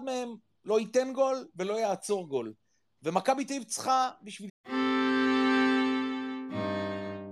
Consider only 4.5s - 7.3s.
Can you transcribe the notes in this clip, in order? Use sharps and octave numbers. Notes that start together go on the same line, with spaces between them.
C4 G4 A4
G2 D#4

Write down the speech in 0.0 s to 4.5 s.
מהם לא ייתן גול ולא יעצור גול. ומכבי תל אביב צריכה, בשביל